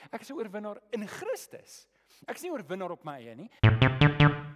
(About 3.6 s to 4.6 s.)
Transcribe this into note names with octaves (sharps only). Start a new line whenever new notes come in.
A2
C3
D3
D3